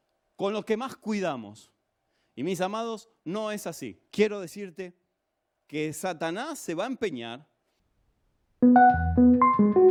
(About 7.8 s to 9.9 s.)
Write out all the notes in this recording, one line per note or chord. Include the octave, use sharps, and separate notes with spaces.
B3
F#5
E2
B3
C6
G#3
F#4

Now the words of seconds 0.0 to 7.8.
con lo que más cuidamos. Y mis amados, no es así. Quiero decirte que Satanás se va a empeñar